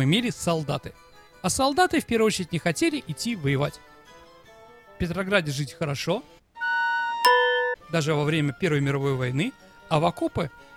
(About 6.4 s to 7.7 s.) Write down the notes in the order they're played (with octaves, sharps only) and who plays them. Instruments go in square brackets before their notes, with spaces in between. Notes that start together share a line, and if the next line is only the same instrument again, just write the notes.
[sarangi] A#5 [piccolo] F#6
[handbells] B4 A6 [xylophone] B5 [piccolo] G7